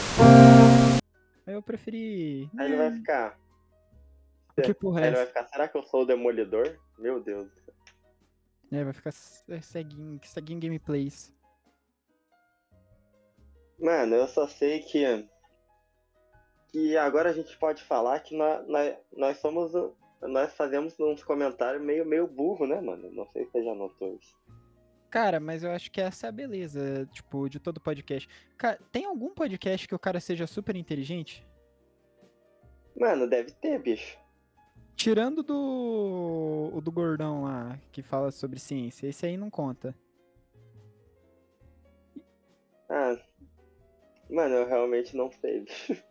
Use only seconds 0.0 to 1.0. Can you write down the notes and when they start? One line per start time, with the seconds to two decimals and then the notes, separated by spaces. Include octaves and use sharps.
0.17 C3 A#3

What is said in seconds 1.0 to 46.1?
Aí eu preferi. Aí ele vai ficar. Que porra é ele vai essa? ficar, será que eu sou o demolidor? Meu Deus do céu. É, vai ficar seguindo, seguindo gameplays. Mano, eu só sei que. Que agora a gente pode falar que nós, nós, nós somos. Nós fazemos uns comentários meio, meio burro, né, mano? Não sei se você já notou isso. Cara, mas eu acho que essa é a beleza, tipo, de todo podcast. Cara, tem algum podcast que o cara seja super inteligente? Mano, deve ter, bicho. Tirando do o do gordão lá, que fala sobre ciência, esse aí não conta. Ah. Mano, eu realmente não sei.